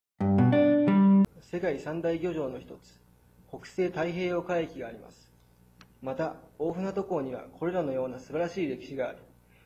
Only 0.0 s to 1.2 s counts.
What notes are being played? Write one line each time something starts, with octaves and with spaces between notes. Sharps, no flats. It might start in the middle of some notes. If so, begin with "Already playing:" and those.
G2
B2
D4
G3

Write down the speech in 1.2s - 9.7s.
世界三大漁場の一つ北西太平洋海域があります。また大船渡港にはこれらのような素晴らしい歴史があり